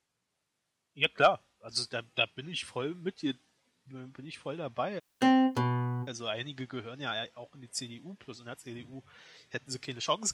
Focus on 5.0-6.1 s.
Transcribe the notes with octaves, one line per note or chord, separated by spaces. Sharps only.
C4
B2